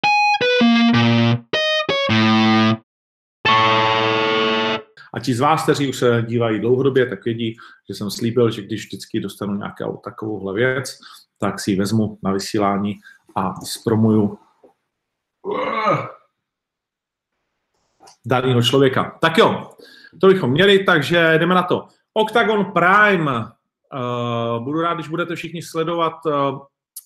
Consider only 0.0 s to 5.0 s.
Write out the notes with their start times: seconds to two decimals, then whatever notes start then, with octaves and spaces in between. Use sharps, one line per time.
0.04 G#5
0.42 B4
0.61 A#3
0.94 A#2
1.54 D#5
1.90 C#5
2.10 A2
3.46 A4 C#5